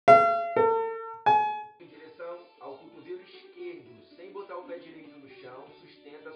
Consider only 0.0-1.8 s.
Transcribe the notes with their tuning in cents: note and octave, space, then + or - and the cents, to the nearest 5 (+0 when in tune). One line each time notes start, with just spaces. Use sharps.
F5 -40
A4 +45
G#5 +30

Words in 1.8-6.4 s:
em direção ao cotovelo esquerdo, sem botar o pé direito no chão. Sustenta,